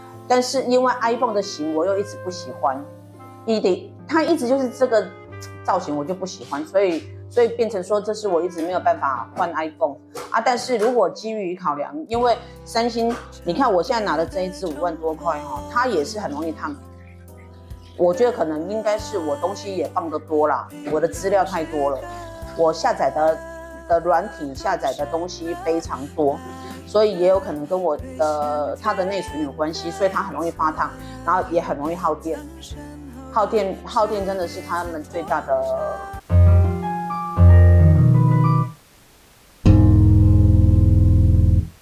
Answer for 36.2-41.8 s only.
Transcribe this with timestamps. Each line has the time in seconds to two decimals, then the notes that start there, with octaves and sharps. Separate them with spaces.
36.29 F2
36.46 G3
36.64 F4
36.83 G#5
37.10 D6
37.36 F2
37.49 A#4
37.79 D#3
37.95 B2
38.14 B4
38.31 B4
38.44 D6
39.66 E1 E2 G#2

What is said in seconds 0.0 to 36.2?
但是因为 iPhone 的型我又一直不喜欢，一定它一直就是这个。造型我就不喜欢，所以所以变成说，这是我一直没有办法换 iPhone 啊。但是如果基于考量，因为三星，你看我现在拿的这一支五万多块哈，它也是很容易烫。我觉得可能应该是我东西也放得多了，我的资料太多了，我下载的的软体下载的东西非常多，所以也有可能跟我的它的内存有关系，所以它很容易发烫，然后也很容易耗电。耗电耗电真的是他们最大的。